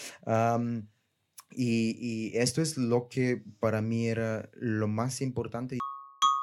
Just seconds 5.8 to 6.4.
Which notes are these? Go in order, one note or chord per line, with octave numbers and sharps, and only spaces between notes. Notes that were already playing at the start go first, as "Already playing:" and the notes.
Already playing: C#6 D#6
C#6 D#6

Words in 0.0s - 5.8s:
Um, y, esto es lo que para mí era lo más importante.